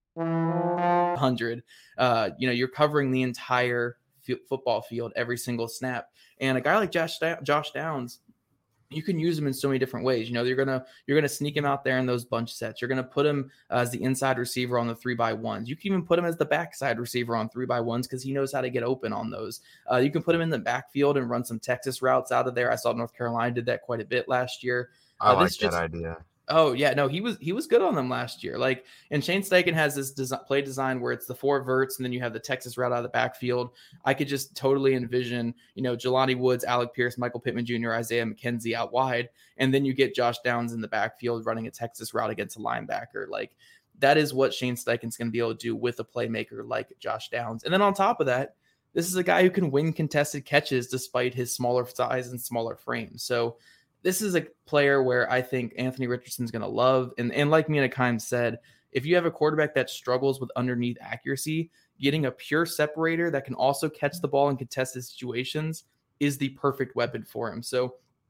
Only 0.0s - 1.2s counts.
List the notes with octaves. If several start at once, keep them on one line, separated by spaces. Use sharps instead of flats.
E3
F3
F3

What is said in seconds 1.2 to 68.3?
100. Uh, you know, you're covering the entire f- football field every single snap. And a guy like Josh, Josh Downs, you can use them in so many different ways. You know, you're gonna you're gonna sneak him out there in those bunch sets. You're gonna put him as the inside receiver on the three by ones. You can even put him as the backside receiver on three by ones because he knows how to get open on those. Uh, you can put him in the backfield and run some Texas routes out of there. I saw North Carolina did that quite a bit last year. I uh, like that idea. Oh yeah, no, he was he was good on them last year. Like, and Shane Steichen has this design, play design where it's the four verts, and then you have the Texas route out of the backfield. I could just totally envision, you know, Jelani Woods, Alec Pierce, Michael Pittman Jr., Isaiah McKenzie out wide, and then you get Josh Downs in the backfield running a Texas route against a linebacker. Like, that is what Shane Steichen's going to be able to do with a playmaker like Josh Downs. And then on top of that, this is a guy who can win contested catches despite his smaller size and smaller frame. So this is a player where I think Anthony Richardson's going to love. And, and like Mina Kimes said, if you have a quarterback that struggles with underneath accuracy, getting a pure separator that can also catch the ball in contested situations is the perfect weapon for him. So